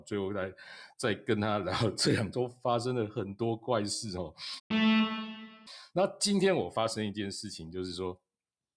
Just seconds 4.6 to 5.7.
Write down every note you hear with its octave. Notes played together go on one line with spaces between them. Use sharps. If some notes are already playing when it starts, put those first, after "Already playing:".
A3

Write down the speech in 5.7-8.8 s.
那今天我发生一件事情，就是说